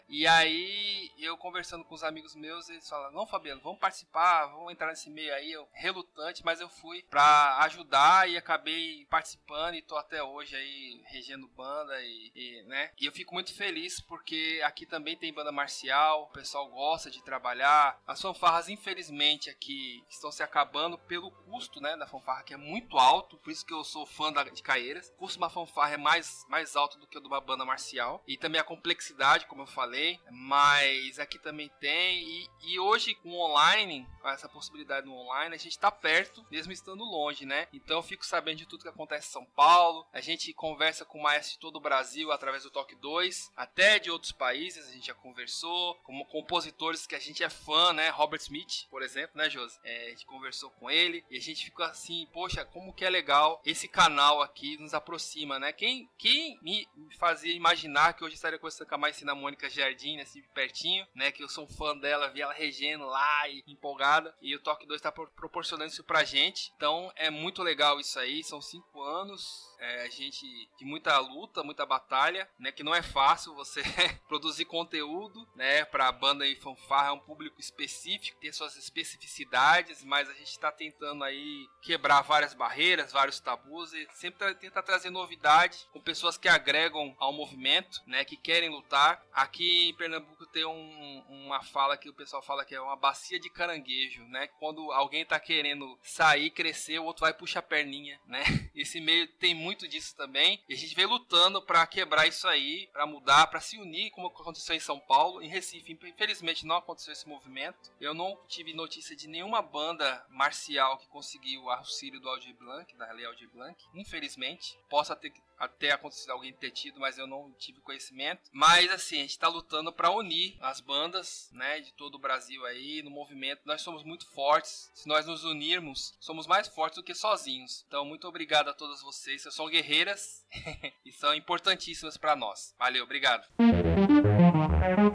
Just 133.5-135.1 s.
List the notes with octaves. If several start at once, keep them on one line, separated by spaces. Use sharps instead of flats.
A#3
F2
E2
G3
D4
G#2
F3
D#3
D#2
F#3
G#3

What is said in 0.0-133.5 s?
E aí eu conversando com os amigos meus, eles falaram: Não, Fabiano, vamos participar, vamos entrar nesse meio aí. Eu, relutante, mas eu fui para ajudar e acabei participando e tô até hoje aí regendo banda e, e, né? E eu fico muito feliz porque aqui também tem banda marcial, o pessoal gosta de trabalhar. As fanfarras, infelizmente, aqui estão se acabando pelo custo custo, né, da fanfarra que é muito alto, por isso que eu sou fã da, de Caeiras. O custo de uma fanfarra é mais, mais alto do que o de uma banda marcial. E também a complexidade, como eu falei, mas aqui também tem. E, e hoje com online, com essa possibilidade no online, a gente está perto, mesmo estando longe, né? Então eu fico sabendo de tudo que acontece em São Paulo. A gente conversa com maestros de todo o Brasil através do Toque 2, até de outros países, a gente já conversou, como compositores que a gente é fã, né? Robert Smith, por exemplo, né, Josi? É, a gente conversou com ele e a gente gente fica assim, poxa, como que é legal esse canal aqui nos aproxima, né? Quem, quem me fazia imaginar que hoje estaria conversando com a Marcina Mônica Jardim, assim, pertinho, né? Que eu sou um fã dela, vi ela regendo lá e empolgada. E o Toque 2 está proporcionando isso pra gente. Então é muito legal isso aí. São cinco anos. É, a gente de muita luta, muita batalha, né? Que não é fácil você produzir conteúdo, né? Pra banda e fanfarra é um público específico, tem suas especificidades, mas a gente está tentando aí quebrar várias barreiras, vários tabus e sempre tentar trazer novidade com pessoas que agregam ao movimento, né, que querem lutar. Aqui em Pernambuco tem um, uma fala que o pessoal fala que é uma bacia de caranguejo, né? Quando alguém tá querendo sair, crescer, o outro vai puxar a perninha, né? Esse meio tem muito disso também. E a gente vem lutando para quebrar isso aí, para mudar, para se unir, como aconteceu em São Paulo, em Recife. Infelizmente não aconteceu esse movimento. Eu não tive notícia de nenhuma banda marcial que conseguiu o auxílio do Aldir Blanc, da Lei Aldir Blanc, infelizmente. Possa ter até acontecido alguém ter tido, mas eu não tive conhecimento. Mas assim, a gente está lutando para unir as bandas, né, de todo o Brasil aí no movimento. Nós somos muito fortes. Se nós nos unirmos, somos mais fortes do que sozinhos. Então, muito obrigado a todas vocês. Vocês são guerreiras e são importantíssimas para nós. Valeu, obrigado.